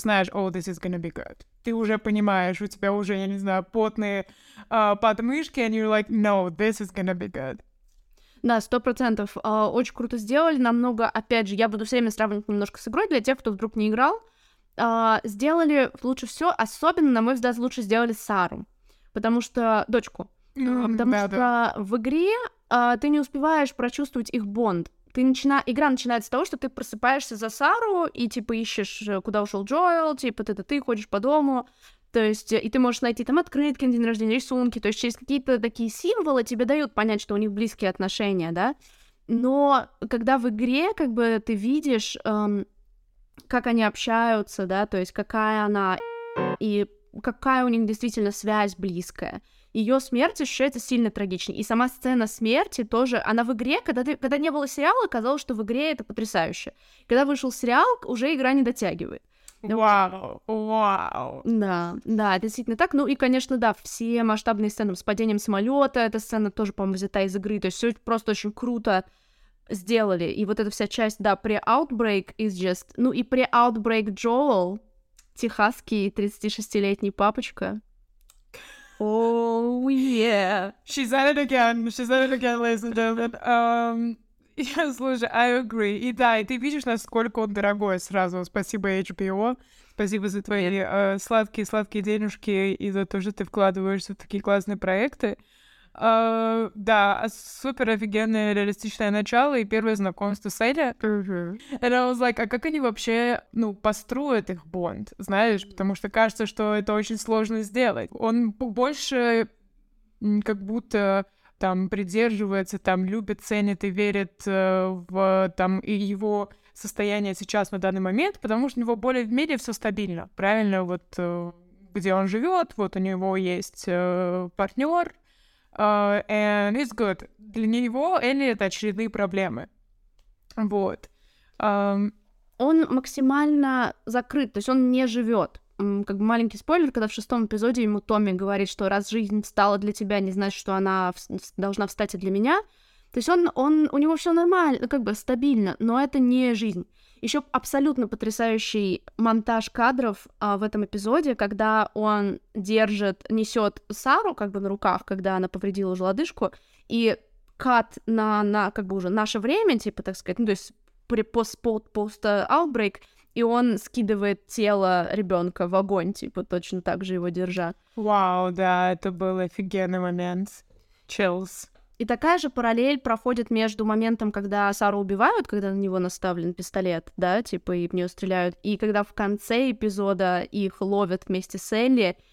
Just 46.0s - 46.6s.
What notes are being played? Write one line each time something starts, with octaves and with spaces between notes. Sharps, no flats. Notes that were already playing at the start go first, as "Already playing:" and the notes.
Already playing: A#4
D3 F#3 B3 C5